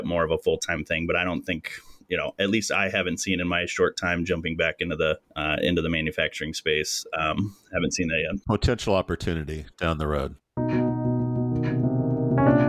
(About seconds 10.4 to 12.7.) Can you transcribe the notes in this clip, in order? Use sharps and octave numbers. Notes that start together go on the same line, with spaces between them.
B2 D#4
B2
B2
B2
B2
B2
D#3
C3
C3
D#3
D#3
C3
C#4
A#2 D4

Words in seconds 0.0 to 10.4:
more of a full time thing. But I don't think you know at least I haven't seen in my short time jumping back into the uh, into the manufacturing space. Um, haven't seen that yet. Potential opportunity down the road.